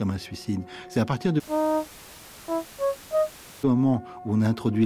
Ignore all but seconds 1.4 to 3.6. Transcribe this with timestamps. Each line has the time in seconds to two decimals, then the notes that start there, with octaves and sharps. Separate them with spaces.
1.50 D#4
2.48 E4
2.80 C#5
3.13 D#5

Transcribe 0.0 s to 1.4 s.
comme un suicide. C'est à partir du